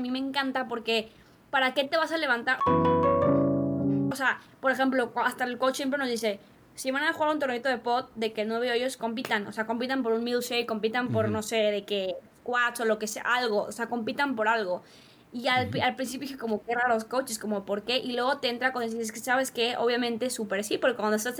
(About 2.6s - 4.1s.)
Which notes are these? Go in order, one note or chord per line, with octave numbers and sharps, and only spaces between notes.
C#6
F#2 E3 B3 E4 B4 B5
B4 B5
C#5 C#6
C#3 G3 C#4 E4 D5 D6
C#3 G3 C#4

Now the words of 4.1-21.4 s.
O sea, por ejemplo, hasta el coach siempre nos dice, si van a jugar un torneo de pot, de que nueve hoyos compitan, o sea, compitan por un milkshake, compitan por, no sé, de que squats o lo que sea, algo, o sea, compitan por algo. Y al, al principio dije como, qué los coaches, como, ¿por qué? Y luego te entra cuando dices que, ¿sabes que Obviamente súper sí, porque cuando estás